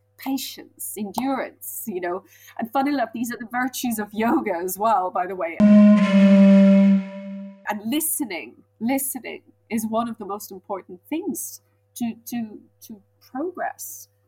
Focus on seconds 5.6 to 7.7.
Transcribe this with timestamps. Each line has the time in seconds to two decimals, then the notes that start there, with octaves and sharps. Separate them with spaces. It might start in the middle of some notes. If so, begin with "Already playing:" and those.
Already playing: G#3
5.96 F#3
6.01 G3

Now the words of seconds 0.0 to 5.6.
patience, endurance, you know. And funny enough, these are the virtues of yoga as well, by the way.